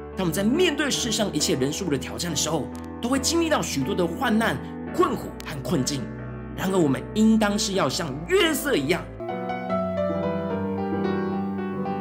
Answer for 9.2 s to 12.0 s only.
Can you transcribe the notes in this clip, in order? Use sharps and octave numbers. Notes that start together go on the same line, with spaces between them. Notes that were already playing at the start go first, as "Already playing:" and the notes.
Already playing: A#2 E5
F#3 B3 F#5
F#5
F#2 E5
D5
E3 G3
B4
G2 A#4
G4
E3 G3 A#3
F#4
G2 G4
F#4
D3 F#3 B3
G4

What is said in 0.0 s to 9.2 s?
当我们在面对世上一切人事物的挑战的时候，都会经历到许多的患难、困苦和困境。然而，我们应当是要像约瑟一样，